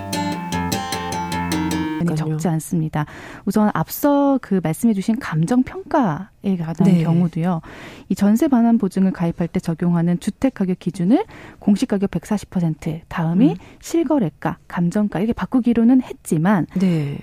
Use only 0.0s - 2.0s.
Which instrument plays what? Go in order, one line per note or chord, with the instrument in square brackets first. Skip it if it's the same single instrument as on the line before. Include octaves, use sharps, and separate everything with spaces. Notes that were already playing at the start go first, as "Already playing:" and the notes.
Already playing: [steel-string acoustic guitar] G2
F3 D4
F2
F2
F2 C4
F2
F3
F2
D#3
D#3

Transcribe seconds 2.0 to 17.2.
의견이 적지 않습니다. 우선 앞서 그 말씀해 주신 감정 평가 에 관한 네. 경우도요. 이 전세 반환 보증을 가입할 때 적용하는 주택 가격 기준을 공시 가격 140% 다음이 음. 실거래가, 감정가 이렇게 바꾸기로는 했지만 네.